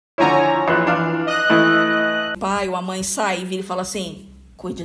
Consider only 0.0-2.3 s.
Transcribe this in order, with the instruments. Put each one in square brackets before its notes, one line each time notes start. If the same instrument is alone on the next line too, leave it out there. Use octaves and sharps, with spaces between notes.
[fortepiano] D3 F3 E4 [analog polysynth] C#5 G#5 A#5
[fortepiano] A#1 F4 F#6 [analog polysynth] E3
[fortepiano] D4 F5
[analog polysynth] D#5 F#6
[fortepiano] E3 A3 E4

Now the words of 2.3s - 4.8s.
pai ou a mãe sai e vira e fala assim: "Cuide